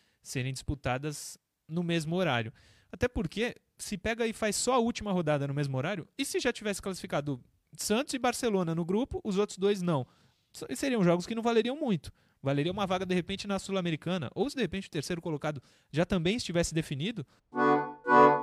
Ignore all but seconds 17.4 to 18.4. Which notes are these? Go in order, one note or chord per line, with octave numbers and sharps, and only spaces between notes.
D3 B3 D4 F#4 B4
D3 B3 D4 F#4 B4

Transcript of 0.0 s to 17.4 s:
serem disputadas no mesmo horário. Até porque, se pega e faz só a última rodada no mesmo horário, e se já tivesse classificado Santos e Barcelona no grupo, os outros dois não? Seriam jogos que não valeriam muito. Valeria uma vaga, de repente, na Sul-Americana. Ou se, de repente, o terceiro colocado já também estivesse definido,